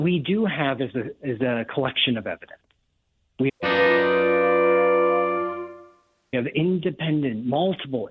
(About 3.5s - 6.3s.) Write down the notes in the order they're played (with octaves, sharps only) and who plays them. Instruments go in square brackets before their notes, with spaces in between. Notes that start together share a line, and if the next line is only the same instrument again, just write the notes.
[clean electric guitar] F#2 D4 D#4 [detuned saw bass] F4 [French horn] B4 [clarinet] D5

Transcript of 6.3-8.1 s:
have independent, multiple